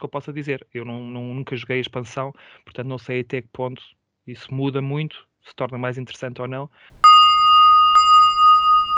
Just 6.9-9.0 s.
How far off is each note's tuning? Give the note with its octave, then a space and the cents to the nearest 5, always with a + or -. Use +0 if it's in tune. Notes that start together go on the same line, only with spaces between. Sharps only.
D#6 -5
D#6 +0